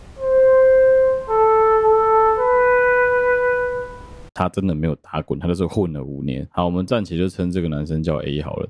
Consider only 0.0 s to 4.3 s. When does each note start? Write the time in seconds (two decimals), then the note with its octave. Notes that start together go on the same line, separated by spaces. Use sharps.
0.19 C5
1.29 A4
1.84 A4
2.39 B4